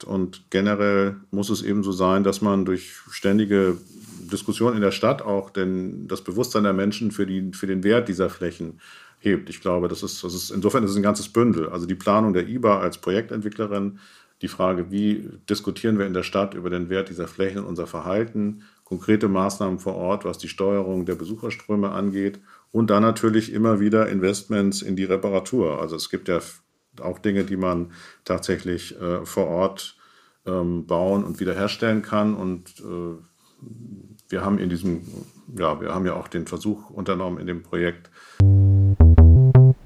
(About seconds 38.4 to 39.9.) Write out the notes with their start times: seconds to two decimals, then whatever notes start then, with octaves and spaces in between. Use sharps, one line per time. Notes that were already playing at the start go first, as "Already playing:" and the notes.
Already playing: G2
39.00 E2
39.18 E2
39.36 C3
39.55 C3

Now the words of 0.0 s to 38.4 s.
Und generell muss es eben so sein, dass man durch ständige Diskussion in der Stadt auch denn das Bewusstsein der Menschen für, die, für den Wert dieser Flächen hebt. Ich glaube, das ist, das ist insofern ist es ein ganzes Bündel. Also die Planung der IBA als Projektentwicklerin, die Frage, wie diskutieren wir in der Stadt über den Wert dieser Flächen und unser Verhalten, konkrete Maßnahmen vor Ort, was die Steuerung der Besucherströme angeht und dann natürlich immer wieder Investments in die Reparatur. Also es gibt ja auch Dinge, die man tatsächlich äh, vor Ort ähm, bauen und wiederherstellen kann. Und äh, wir haben in diesem, ja, wir haben ja auch den Versuch unternommen in dem Projekt